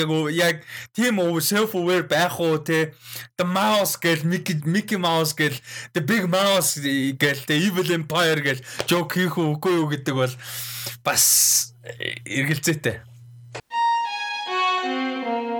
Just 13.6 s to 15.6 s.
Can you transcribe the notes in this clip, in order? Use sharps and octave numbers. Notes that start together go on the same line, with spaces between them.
A#5
G#5
F#4 F#5
C4
A#3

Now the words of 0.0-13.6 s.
яг яг тийм self aware байх уу те the mouse гэл Mickey Mickey Mouse гэл the big mouse гэл the evil empire гэл joke хийх үгүй юу гэдэг бол бас эргэлзээтэй